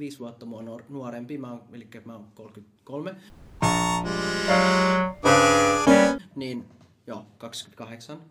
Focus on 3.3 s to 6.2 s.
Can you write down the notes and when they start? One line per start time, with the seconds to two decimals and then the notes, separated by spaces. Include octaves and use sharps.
3.62 A#1 A5 A#5 C#6
4.04 F3 G3 G#3
4.48 F#3 D5 F5
5.25 G2 C#3 D4 G#4 C5 D6 F#6
5.87 G3 A#3 B3 C#4 B4 G#5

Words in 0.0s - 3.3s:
viisi vuotta mua nuor- nuorempi. Mä oon, eli mä oon 33.